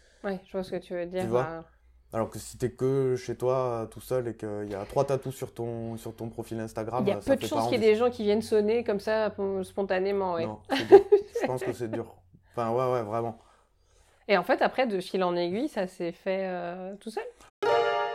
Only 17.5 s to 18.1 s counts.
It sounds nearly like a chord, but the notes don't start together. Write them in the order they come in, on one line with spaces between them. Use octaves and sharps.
G#4 A#4 D5 F5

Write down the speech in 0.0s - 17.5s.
Ouais, je vois ce que tu veux dire. Tu euh. Alors que si t'es que chez toi tout seul et qu'il y a trois tatous sur ton, sur ton profil Instagram, Il y a ça peu de chances qu'il y ait des gens qui viennent sonner comme ça pon- spontanément. Ouais. Non, je pense que c'est dur. Enfin, ouais, ouais, vraiment. Et en fait, après, de fil en aiguille, ça s'est fait euh, tout seul?